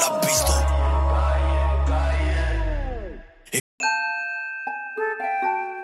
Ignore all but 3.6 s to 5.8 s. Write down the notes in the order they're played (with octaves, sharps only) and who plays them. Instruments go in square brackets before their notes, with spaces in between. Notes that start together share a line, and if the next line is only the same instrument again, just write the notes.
[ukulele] F5 A5 [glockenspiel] G6 D#7 E7
[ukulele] G#5
[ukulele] G#4 [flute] A4
[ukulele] E5 F5 [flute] G5
[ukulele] F#4 A5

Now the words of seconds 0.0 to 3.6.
lo has visto. Y